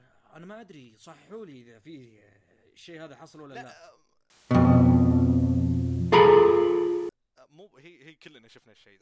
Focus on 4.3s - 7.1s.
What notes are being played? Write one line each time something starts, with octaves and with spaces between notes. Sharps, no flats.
F2 B2
F4 G#4 A4 A#5 B5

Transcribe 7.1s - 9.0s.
مو هي هي كلنا شفنا الشيء.